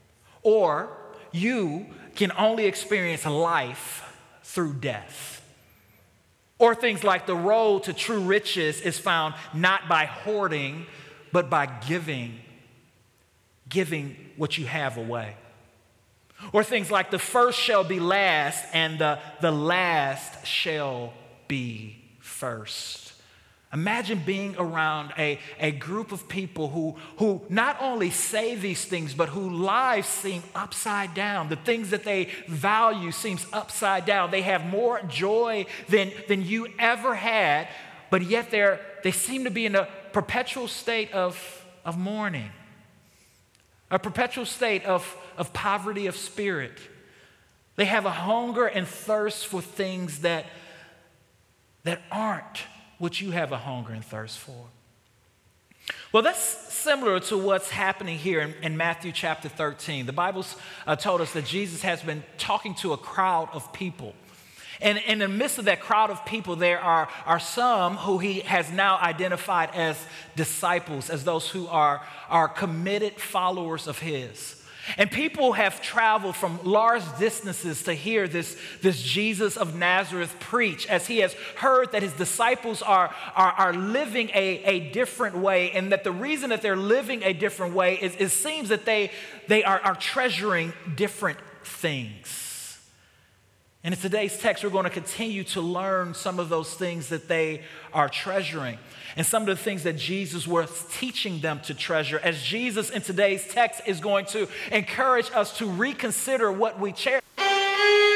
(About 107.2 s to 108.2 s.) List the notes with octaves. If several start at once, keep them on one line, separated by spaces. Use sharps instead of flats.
G4
G#4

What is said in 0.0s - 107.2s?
Or you can only experience life through death. Or things like the road to true riches is found not by hoarding, but by giving, giving what you have away. Or things like the first shall be last and the, the last shall be first. Imagine being around a, a group of people who, who not only say these things, but whose lives seem upside down. The things that they value seems upside down. They have more joy than, than you ever had, but yet they're, they seem to be in a perpetual state of, of mourning, a perpetual state of, of poverty of spirit. They have a hunger and thirst for things that, that aren't what you have a hunger and thirst for. Well, that's similar to what's happening here in, in Matthew chapter 13. The Bible's uh, told us that Jesus has been talking to a crowd of people. And in the midst of that crowd of people, there are, are some who he has now identified as disciples, as those who are, are committed followers of his. And people have traveled from large distances to hear this, this Jesus of Nazareth preach as he has heard that his disciples are, are, are living a, a different way, and that the reason that they're living a different way is it seems that they, they are, are treasuring different things. And in today's text, we're going to continue to learn some of those things that they are treasuring and some of the things that Jesus was teaching them to treasure. As Jesus in today's text is going to encourage us to reconsider what we,